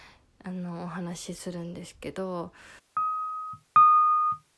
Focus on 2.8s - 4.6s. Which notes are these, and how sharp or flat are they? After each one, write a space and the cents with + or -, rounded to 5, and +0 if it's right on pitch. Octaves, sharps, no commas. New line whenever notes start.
D#6 +20
D#6 -20